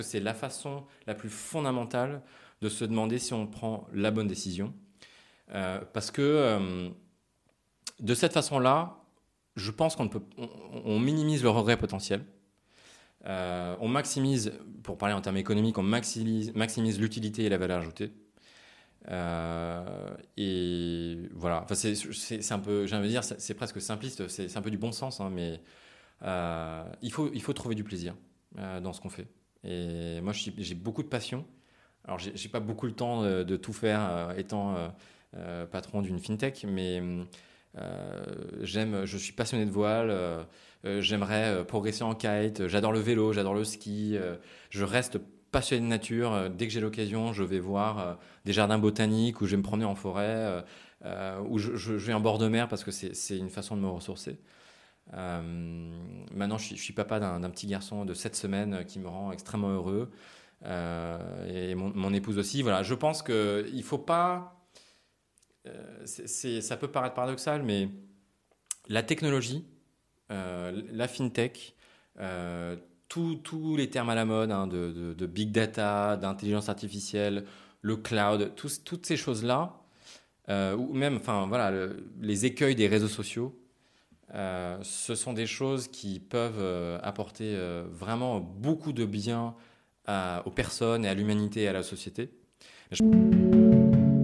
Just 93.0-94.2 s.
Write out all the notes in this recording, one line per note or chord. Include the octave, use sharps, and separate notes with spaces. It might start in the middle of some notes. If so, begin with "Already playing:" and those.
Already playing: A3
F#3
F#3
A3
C#3
C#3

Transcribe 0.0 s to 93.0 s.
c'est la façon la plus fondamentale de se demander si on prend la bonne décision. Euh, parce que euh, de cette façon-là, je pense qu'on peut, on, on, minimise le regret potentiel. Euh, on maximise, pour parler en termes économiques, on maximise, maximise l'utilité et la valeur ajoutée. Euh, et voilà, enfin, c'est un peu, j'ai envie de dire, c'est presque simpliste, c'est un peu du bon sens, hein, mais euh, il, faut, il faut trouver du plaisir euh, dans ce qu'on fait. Et moi, j'ai beaucoup de passion. Alors, j'ai pas beaucoup le temps de, de tout faire étant patron d'une fintech, mais j'aime, je suis passionné de voile. J'aimerais progresser en kite. J'adore le vélo, j'adore le ski. je reste passionné de nature. Euh, dès que j'ai l'occasion, je vais voir euh, des jardins botaniques ou je vais me promener en forêt euh, ou je, je, vais en bord de mer parce que c'est une façon de me ressourcer. Maintenant, je suis, papa d'un petit garçon de 7 semaines qui me rend extrêmement heureux. Et mon, épouse aussi. Voilà, je pense que il faut pas. Ça peut paraître paradoxal, mais la technologie, la fintech, tous les termes à la mode, hein, de, big data, d'intelligence artificielle, le cloud, toutes ces choses-là, euh, ou même, enfin voilà, le, les écueils des réseaux sociaux, euh, ce sont des choses qui peuvent euh, apporter vraiment beaucoup de bien aux personnes et à l'humanité et à la société. Je